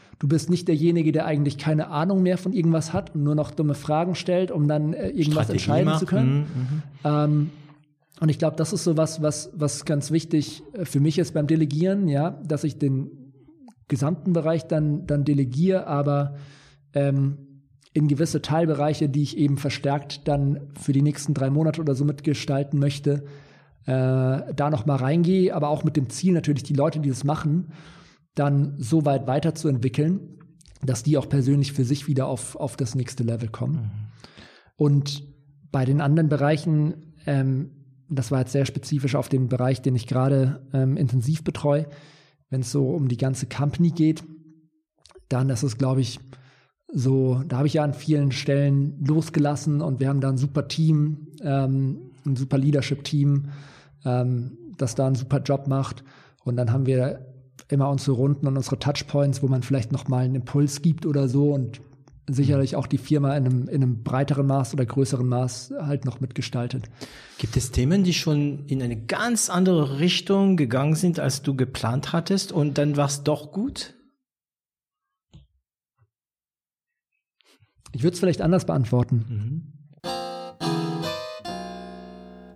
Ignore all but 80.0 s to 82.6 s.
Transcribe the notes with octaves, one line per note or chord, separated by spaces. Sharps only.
F3 A#3 C4 A#5
D3 E3 A#3 B3 G4 G#4
B4 C5 D#5 A5 D6
B1 F4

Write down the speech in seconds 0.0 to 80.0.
Du bist nicht derjenige, der eigentlich keine Ahnung mehr von irgendwas hat und nur noch dumme Fragen stellt, um dann äh, irgendwas Strategie entscheiden macht. zu können. Mhm, mhm. Ähm, und ich glaube, das ist so was, was, was ganz wichtig äh, für mich ist beim Delegieren, ja, dass ich den gesamten Bereich dann, dann delegiere, aber ähm, in gewisse Teilbereiche, die ich eben verstärkt dann für die nächsten drei Monate oder so mitgestalten möchte, äh, da noch mal reingehe, aber auch mit dem Ziel natürlich die Leute, die das machen, dann so weit weiterzuentwickeln, dass die auch persönlich für sich wieder auf, auf das nächste Level kommen. Und bei den anderen Bereichen, ähm, das war jetzt sehr spezifisch auf den Bereich, den ich gerade ähm, intensiv betreue, wenn es so um die ganze Company geht, dann ist es, glaube ich, so, da habe ich ja an vielen Stellen losgelassen und wir haben da ein super Team, ähm, ein super Leadership-Team, ähm, das da einen super Job macht. Und dann haben wir immer unsere Runden und unsere Touchpoints, wo man vielleicht noch mal einen Impuls gibt oder so und sicherlich auch die Firma in einem, in einem breiteren Maß oder größeren Maß halt noch mitgestaltet. Gibt es Themen, die schon in eine ganz andere Richtung gegangen sind, als du geplant hattest und dann war es doch gut? Ich würde es vielleicht anders beantworten.